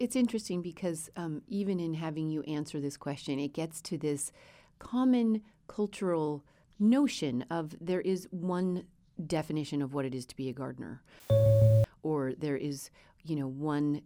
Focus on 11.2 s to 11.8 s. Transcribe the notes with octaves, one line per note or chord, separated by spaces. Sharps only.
A2 C#5
A2
A2